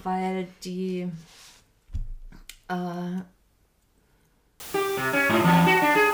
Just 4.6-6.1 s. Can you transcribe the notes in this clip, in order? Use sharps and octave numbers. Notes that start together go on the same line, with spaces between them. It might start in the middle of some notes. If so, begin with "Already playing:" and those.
G4
C3
C#4
G#2
E2
F#4
D4
G#4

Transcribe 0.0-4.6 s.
weil die, äh,